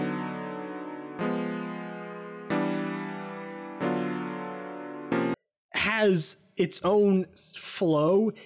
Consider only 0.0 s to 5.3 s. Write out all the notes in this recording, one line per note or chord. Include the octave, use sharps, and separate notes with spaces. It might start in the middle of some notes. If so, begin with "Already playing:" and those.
Already playing: D3 F#3 B3 D#4
F3 G#3 B3
E3 G3 B3 D4
D3 F#3 B3 D4 F4
C3 F3 A#3 C#4